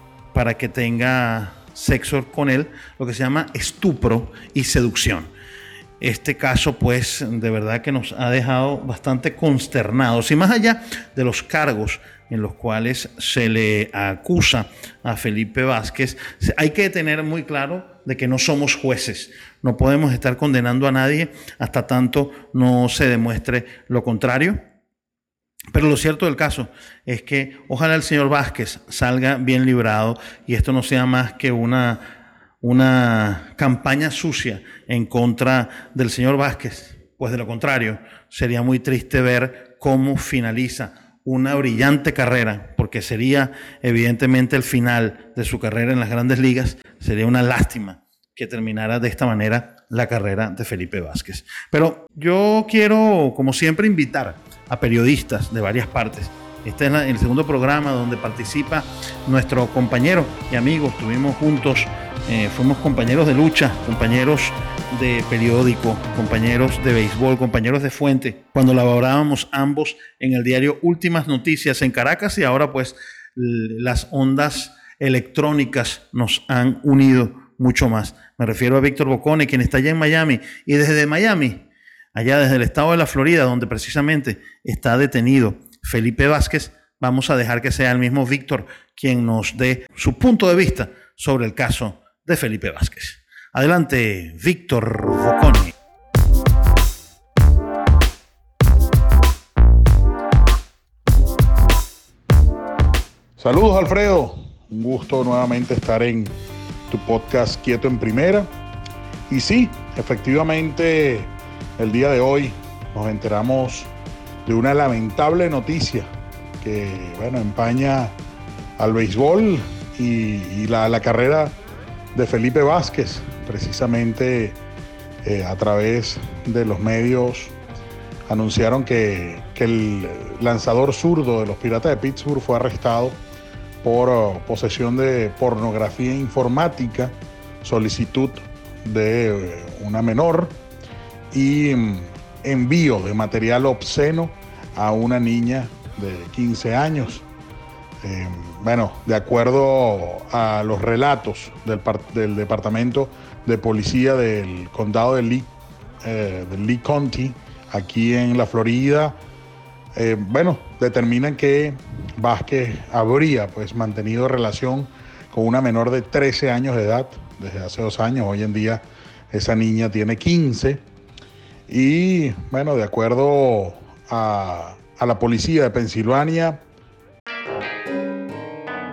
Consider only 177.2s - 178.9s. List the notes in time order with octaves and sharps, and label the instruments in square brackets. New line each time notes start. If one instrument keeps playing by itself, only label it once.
[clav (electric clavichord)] A#3 D5 E5
G1 C2 G#2
D#4 G4 G#4
[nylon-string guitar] G3 C#4 B4
D3 D#3
[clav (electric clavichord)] F#2 B3